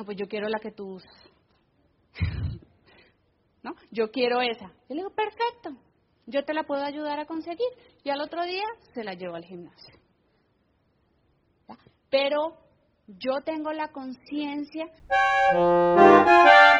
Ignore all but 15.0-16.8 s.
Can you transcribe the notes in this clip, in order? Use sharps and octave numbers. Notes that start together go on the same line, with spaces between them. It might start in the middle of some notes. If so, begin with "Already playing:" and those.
C#5 G5
F3
G2 D#3 G#3 F4 G4
F4 G#5
D4 D5 F5 G5